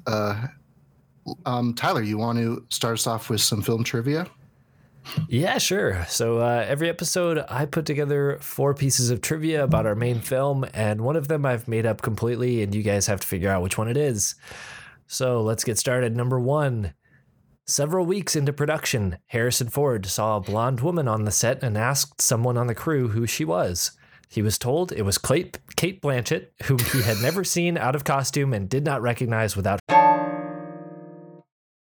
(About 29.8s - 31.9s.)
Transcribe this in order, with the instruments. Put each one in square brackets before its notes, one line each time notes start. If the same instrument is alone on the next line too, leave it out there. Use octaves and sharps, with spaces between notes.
[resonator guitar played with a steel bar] D#3 F3 D4 C#5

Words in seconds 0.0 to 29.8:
Uh, um, Tyler, you want to start us off with some film trivia? Yeah, sure. So uh, every episode, I put together four pieces of trivia about our main film, and one of them I've made up completely, and you guys have to figure out which one it is. So let's get started. Number one. Several weeks into production, Harrison Ford saw a blonde woman on the set and asked someone on the crew who she was. He was told it was Cate Blanchett, whom he had never seen out of costume and did not recognize without